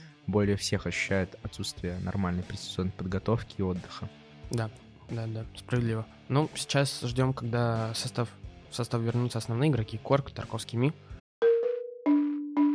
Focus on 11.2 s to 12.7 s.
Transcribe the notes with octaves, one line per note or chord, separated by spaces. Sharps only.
A#4
B4
D4
D4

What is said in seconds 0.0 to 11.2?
более всех ощущает отсутствие нормальной предсезонной подготовки и отдыха. Да, да, да, справедливо. Ну, сейчас ждем, когда состав, в состав вернутся основные игроки. Корк, Тарковский, Ми.